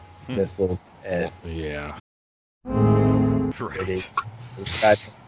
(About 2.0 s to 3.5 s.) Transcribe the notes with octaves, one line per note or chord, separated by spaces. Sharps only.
A1 D#2 A2 G#3 A3 C4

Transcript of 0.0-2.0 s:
Hmm. missiles at Yeah,